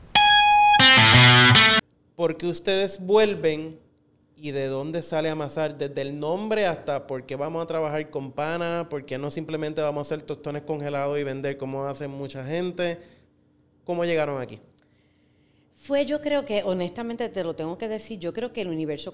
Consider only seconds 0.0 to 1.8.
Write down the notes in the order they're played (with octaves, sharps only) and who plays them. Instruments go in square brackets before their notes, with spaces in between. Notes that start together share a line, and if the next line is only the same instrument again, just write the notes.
[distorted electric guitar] G#5
C4
A2
B2
A3